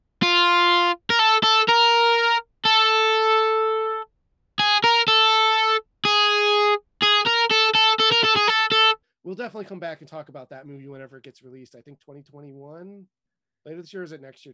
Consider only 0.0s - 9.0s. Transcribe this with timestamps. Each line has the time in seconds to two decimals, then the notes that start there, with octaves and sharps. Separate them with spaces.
0.22 F4
1.10 A#4
1.19 A4
1.43 A4
1.68 A#4
2.65 A4
4.59 G#4
4.84 A#4
5.08 A4
6.05 G#4
7.02 G#4
7.26 A#4
7.51 A4
7.75 A4
7.99 A4
8.12 A#4
8.24 A4
8.36 G#4
8.48 A4
8.72 A4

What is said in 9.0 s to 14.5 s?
we'll definitely come back and talk about that movie whenever it gets released. I think 2021 later this year. Or is it next year?